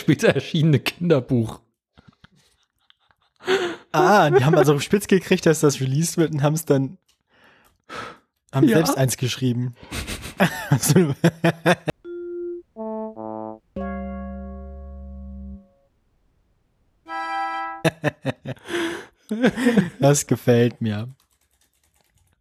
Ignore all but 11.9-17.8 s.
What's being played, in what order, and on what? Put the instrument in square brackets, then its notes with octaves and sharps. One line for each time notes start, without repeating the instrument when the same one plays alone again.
[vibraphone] F4
[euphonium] A3
A2
[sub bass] C#2 [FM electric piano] G3 [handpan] C#5 F5
[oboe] E4 [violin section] G5